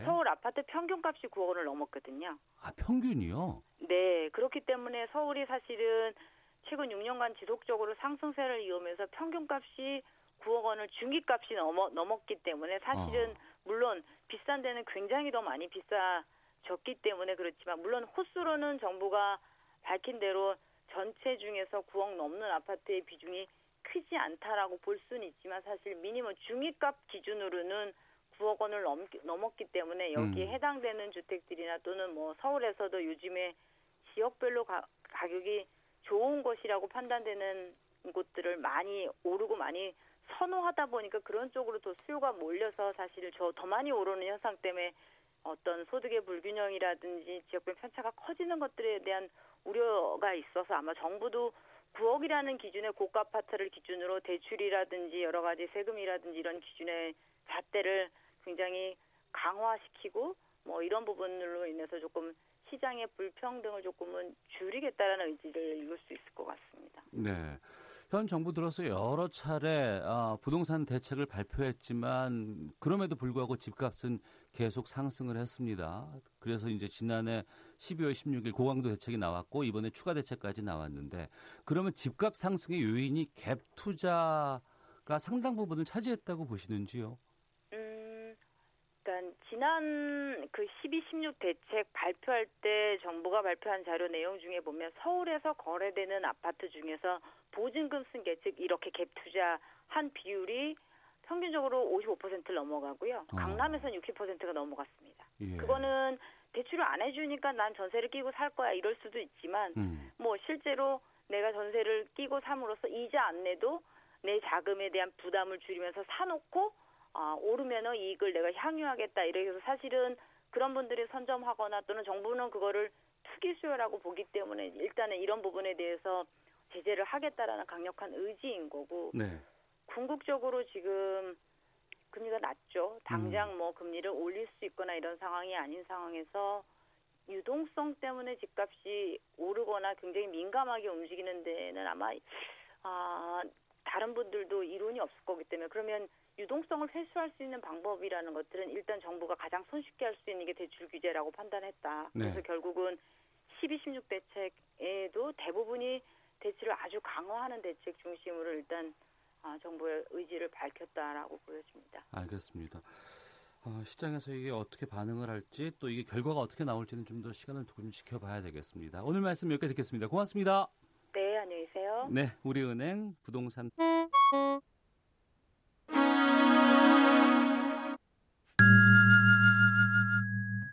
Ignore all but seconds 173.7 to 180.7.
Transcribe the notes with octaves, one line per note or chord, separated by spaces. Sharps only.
E4
C#6
C#4
B3 C#4 D#4
A2 G3 F6 G#6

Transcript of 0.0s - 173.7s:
서울 아파트 평균값이 9억 원을 넘었거든요. 아 평균이요? 네 그렇기 때문에 서울이 사실은 최근 6년간 지속적으로 상승세를 이으면서 평균값이 9억 원을 중기값이 넘어, 넘었기 때문에 사실은 어. 물론 비싼 데는 굉장히 더 많이 비싸졌기 때문에 그렇지만 물론 호수로는 정부가 밝힌 대로 전체 중에서 9억 넘는 아파트의 비중이 크지 않다라고 볼 수는 있지만 사실 미니멈 중위값 기준으로는 9억 원을 넘, 넘었기 때문에 여기에 음. 해당되는 주택들이나 또는 뭐 서울에서도 요즘에 지역별로 가, 가격이 좋은 것이라고 판단되는 곳들을 많이 오르고 많이 선호하다 보니까 그런 쪽으로 더 수요가 몰려서 사실 저더 많이 오르는 현상 때문에 어떤 소득의 불균형이라든지 지역별 편차가 커지는 것들에 대한 우려가 있어서 아마 정부도 9억이라는 기준의 고가 아파트를 기준으로 대출이라든지 여러 가지 세금이라든지 이런 기준의 잣대를 굉장히 강화시키고 뭐 이런 부분으로 인해서 조금 시장의 불평등을 조금은 줄이겠다라는 의지를 읽을 수 있을 것 같습니다. 네. 현 정부 들어서 여러 차례 어, 부동산 대책을 발표했지만 그럼에도 불구하고 집값은 계속 상승을 했습니다. 그래서 이제 지난해 12월 16일 고강도 대책이 나왔고 이번에 추가 대책까지 나왔는데 그러면 집값 상승의 요인이 갭 투자가 상당 부분을 차지했다고 보시는지요? 일단 지난 그 12, 16 대책 발표할 때 정부가 발표한 자료 내용 중에 보면 서울에서 거래되는 아파트 중에서 보증금 쓴 계측 이렇게 갭 투자 한 비율이 평균적으로 55%를 넘어가고요. 어. 강남에서는 60%가 넘어갔습니다. 예. 그거는 대출을 안 해주니까 난 전세를 끼고 살 거야 이럴 수도 있지만 음. 뭐 실제로 내가 전세를 끼고 삼으로써 이자 안 내도 내 자금에 대한 부담을 줄이면서 사놓고 아, 오르면은 이익을 내가 향유하겠다 이래서 사실은 그런 분들이 선점하거나 또는 정부는 그거를 투기 수요라고 보기 때문에 일단은 이런 부분에 대해서 제재를 하겠다라는 강력한 의지인 거고 네. 궁극적으로 지금 금리가 낮죠. 당장 음. 뭐 금리를 올릴 수 있거나 이런 상황이 아닌 상황에서 유동성 때문에 집값이 오르거나 굉장히 민감하게 움직이는 데는 아마 아 다른 분들도 이론이 없을 거기 때문에 그러면 유동성을 회수할 수 있는 방법이라는 것들은 일단 정부가 가장 손쉽게 할수 있는 게 대출 규제라고 판단했다. 네. 그래서 결국은 12, 16 대책에도 대부분이 대출을 아주 강화하는 대책 중심으로 일단 아, 정부의 의지를 밝혔다라고 보여집니다. 알겠습니다. 어, 시장에서 이게 어떻게 반응을 할지 또 이게 결과가 어떻게 나올지는 좀더 시간을 두고 좀 지켜봐야 되겠습니다. 오늘 말씀 여기까지 듣겠습니다. 고맙습니다. 네, 안녕히 계세요. 네, 우리은행 부동산